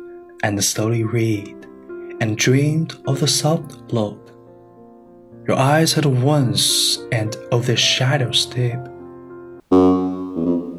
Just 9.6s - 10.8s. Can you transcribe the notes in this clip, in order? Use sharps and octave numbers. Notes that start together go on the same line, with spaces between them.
F#2
E2
F2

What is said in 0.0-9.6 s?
and slowly read, and dreamed of the soft look your eyes had once and of their shadows deep.